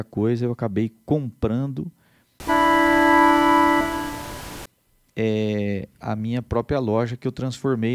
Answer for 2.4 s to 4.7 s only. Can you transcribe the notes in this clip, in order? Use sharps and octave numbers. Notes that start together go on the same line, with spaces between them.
D4 E4 B5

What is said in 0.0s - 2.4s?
coisa, eu acabei comprando